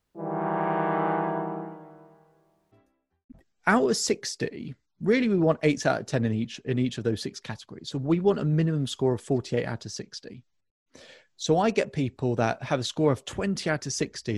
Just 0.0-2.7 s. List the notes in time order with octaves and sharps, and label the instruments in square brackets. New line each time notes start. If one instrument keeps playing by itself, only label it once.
[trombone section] D#3 E3 G3 F#4